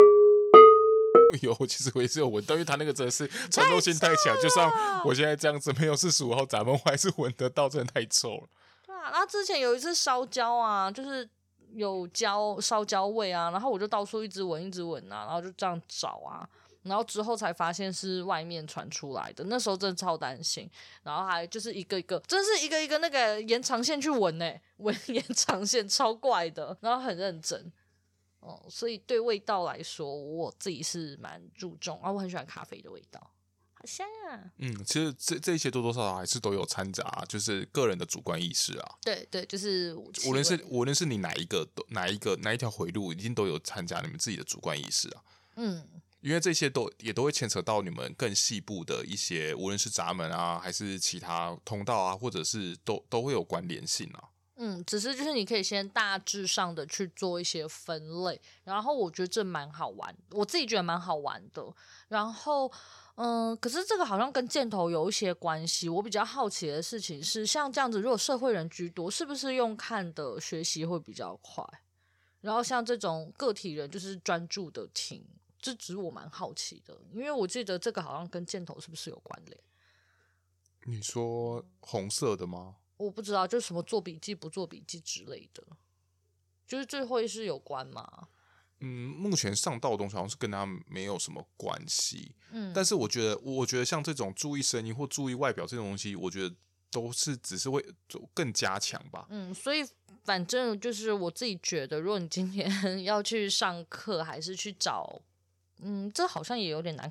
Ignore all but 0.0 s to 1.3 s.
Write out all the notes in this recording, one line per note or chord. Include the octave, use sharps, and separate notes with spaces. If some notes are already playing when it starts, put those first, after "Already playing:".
Already playing: G#4
A4
A#4